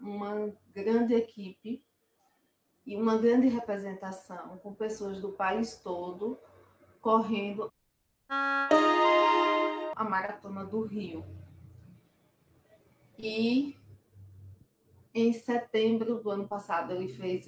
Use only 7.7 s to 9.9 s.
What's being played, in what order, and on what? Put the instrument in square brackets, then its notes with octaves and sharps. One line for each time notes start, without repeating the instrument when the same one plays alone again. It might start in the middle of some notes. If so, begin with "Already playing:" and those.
[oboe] C#4
[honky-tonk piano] D#4 [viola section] F4 G#4 A#5 [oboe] D#5
[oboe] C6